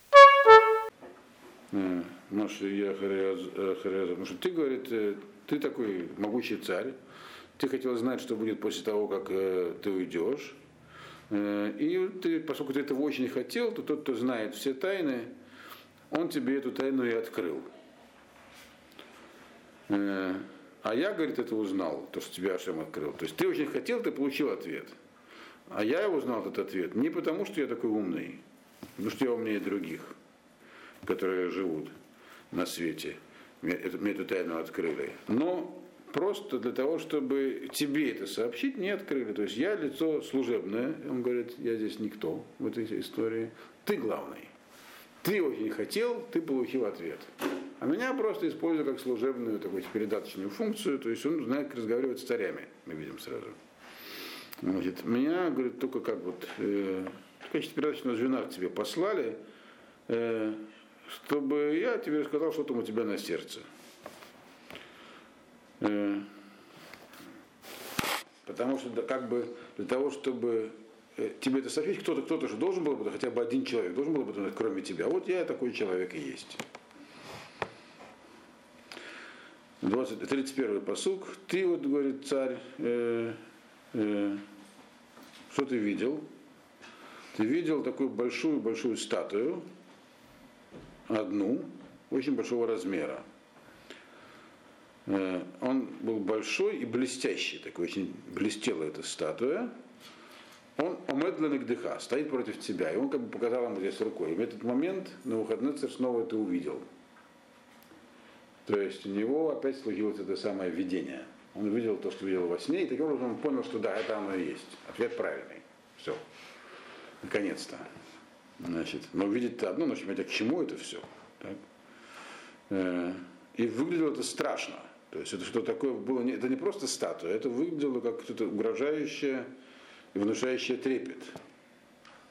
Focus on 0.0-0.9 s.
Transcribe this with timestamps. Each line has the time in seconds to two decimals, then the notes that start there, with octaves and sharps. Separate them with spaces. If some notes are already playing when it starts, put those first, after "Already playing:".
0.15 C#5
0.47 A4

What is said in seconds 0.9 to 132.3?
Маша я Харяза, потому что ты, говорит, э, ты такой могучий царь, ты хотел знать, что будет после того, как э, ты уйдешь. Э, и ты, поскольку ты этого очень хотел, то тот, кто знает все тайны, он тебе эту тайну и открыл. Э, а я, говорит, это узнал, то, что тебе Ашем открыл. То есть ты очень хотел, ты получил ответ. А я узнал этот ответ не потому, что я такой умный, потому что я умнее других, которые живут на свете. Мне эту, мне эту тайну открыли. Но просто для того, чтобы тебе это сообщить, не открыли. То есть я лицо служебное, он говорит, я здесь никто в этой истории. Ты главный. Ты очень хотел, ты получил ответ. А меня просто используют как служебную такую передаточную функцию, то есть он знает, как разговаривать с царями, мы видим сразу. Значит, меня, говорит, только как вот э, в качестве передаточного звена к тебе послали, э, чтобы я тебе рассказал, что там у тебя на сердце. Э, потому что как бы для того, чтобы э, тебе это сообщить, кто-то кто-то же должен был бы, хотя бы один человек должен был бы, кроме тебя. Вот я такой человек и есть. 20, 31 посук. Ты вот, говорит царь, э, э, что ты видел? Ты видел такую большую-большую статую, одну, очень большого размера. Э, он был большой и блестящий, такой очень блестела эта статуя. Он омедлен дыха, стоит против тебя. И он как бы показал ему здесь рукой. И в этот момент на выходный снова это увидел. То есть у него опять случилось это самое видение. Он увидел то, что видел во сне, и таким образом он понял, что да, это оно и есть. Ответ правильный. Все. Наконец-то. Значит, но видеть-то одно, но а к чему это все? Так? Э, и выглядело это страшно. То есть это что такое было, это не просто статуя, это выглядело как что-то угрожающее и внушающее трепет.